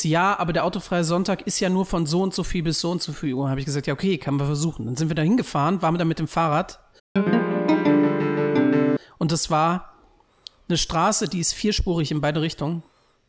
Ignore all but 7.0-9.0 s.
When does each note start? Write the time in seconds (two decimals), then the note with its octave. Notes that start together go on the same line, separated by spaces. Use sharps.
7.16 G3 G#3
7.26 F3
7.33 G3 A#3
7.51 D4
7.68 G3 D#4
7.85 D3 D4
8.03 D3
8.20 D3
8.37 D3
8.55 C3 D4
8.72 D3